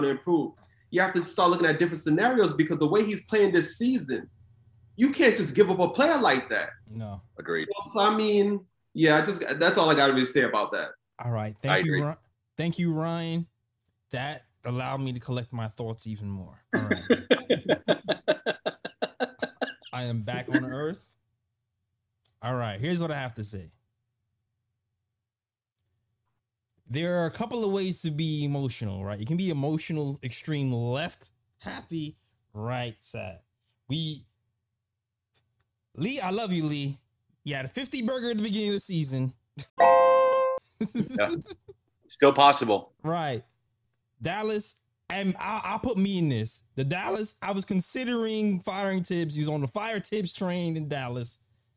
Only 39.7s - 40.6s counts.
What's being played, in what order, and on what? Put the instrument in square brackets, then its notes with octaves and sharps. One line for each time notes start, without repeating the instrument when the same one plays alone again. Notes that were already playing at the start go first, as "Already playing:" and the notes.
[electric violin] C5 [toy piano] F5 G#5 A#5